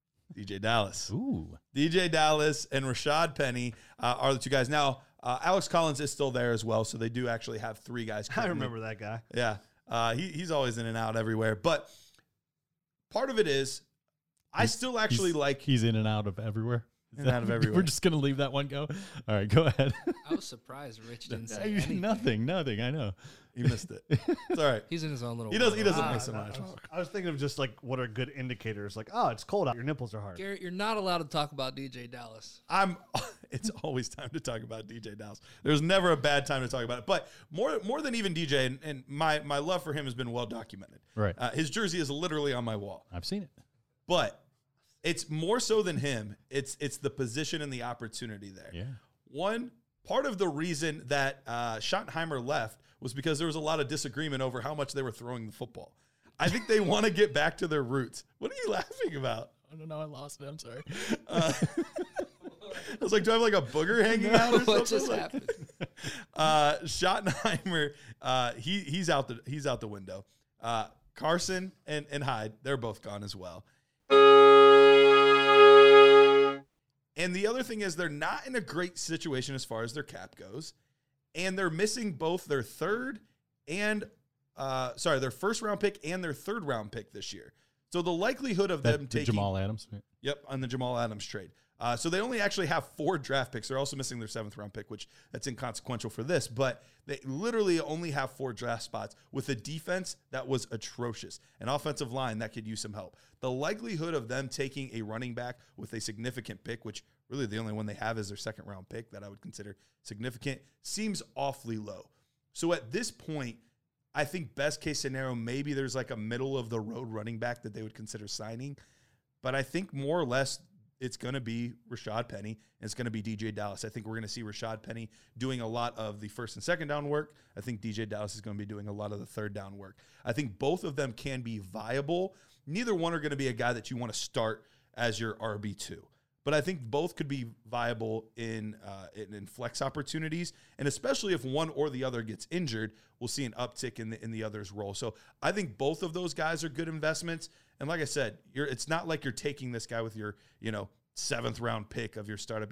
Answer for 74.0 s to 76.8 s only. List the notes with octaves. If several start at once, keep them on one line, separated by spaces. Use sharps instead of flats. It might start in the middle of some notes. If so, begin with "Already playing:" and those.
C#3 C#4 G#4